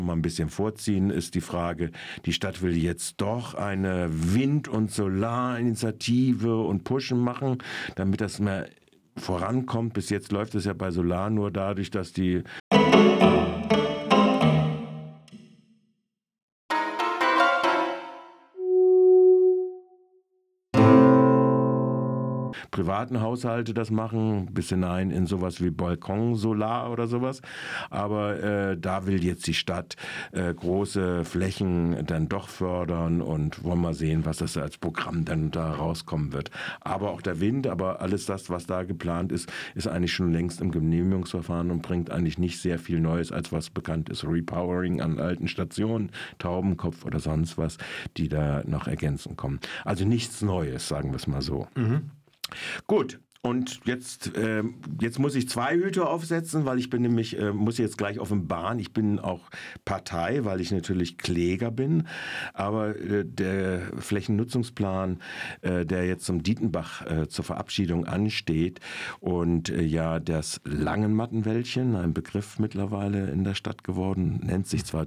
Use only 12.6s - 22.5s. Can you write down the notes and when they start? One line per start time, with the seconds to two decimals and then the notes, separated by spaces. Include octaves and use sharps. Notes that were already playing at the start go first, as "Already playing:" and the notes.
12.72 C2 A3 B3 B5
12.92 F#3 G#3 A3 C#4 D4
13.21 B1 E2 A2
13.70 A3 D4
14.11 G3 G#3 C4 F4
14.41 D#2 D#3
16.70 E3 G#3 D#4
16.99 A#3 F4 A4
17.21 C4 E4 G4 B4
17.36 C5 C#5 F5
17.63 F3 F#3 C#4 E4
18.57 F#4
20.74 A2 C3